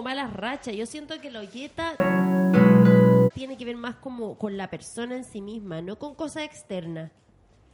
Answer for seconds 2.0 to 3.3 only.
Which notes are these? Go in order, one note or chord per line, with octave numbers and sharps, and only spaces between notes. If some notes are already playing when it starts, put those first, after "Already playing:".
Already playing: F#3 A3 C#4 E4 C#5 E5
B2 G#3 C#4 E4 B4
B4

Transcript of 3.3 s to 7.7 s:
tiene que ver más como con la persona en sí misma, no con cosas externas.